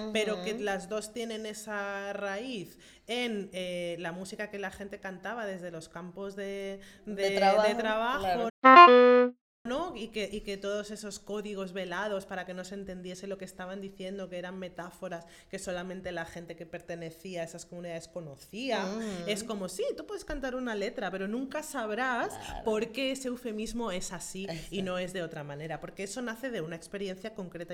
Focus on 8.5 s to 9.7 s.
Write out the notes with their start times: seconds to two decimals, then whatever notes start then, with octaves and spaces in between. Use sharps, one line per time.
8.64 C4
8.76 F4
8.87 B3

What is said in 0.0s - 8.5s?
pero que las dos tienen esa raíz en eh, la música que la gente cantaba desde los campos de, de- De de trabajo, trabajo, claro.